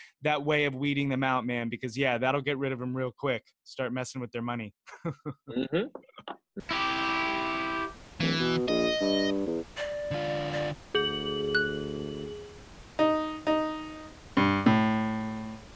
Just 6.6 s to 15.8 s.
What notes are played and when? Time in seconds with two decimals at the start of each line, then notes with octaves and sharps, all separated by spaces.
6.71 E4 G4
8.20 D1 E3
8.40 B2
8.68 A#1 D#5
9.01 G2
9.47 E2
9.77 D5
10.11 D3 F4
10.53 D5
10.95 D2 G#4 F#7
11.55 F#6
12.99 D#4
13.47 D#4
14.37 G2
14.66 A2